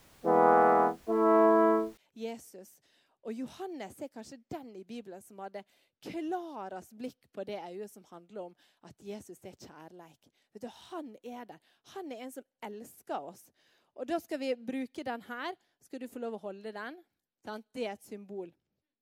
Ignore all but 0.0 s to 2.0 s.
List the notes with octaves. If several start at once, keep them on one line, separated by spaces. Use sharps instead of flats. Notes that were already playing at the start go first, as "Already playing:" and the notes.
E3 G#3 A#3 B3
A3 E4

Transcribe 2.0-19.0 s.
Jesus. Og Johannes er kanskje den i Bibelen som hadde klarest blikk på det øyet som handler om at Jesus er kjærleik. Du, Han er der. Han er en som elsker oss. Og Da skal vi bruke den her. Skal du få lov å holde den? Det er et symbol.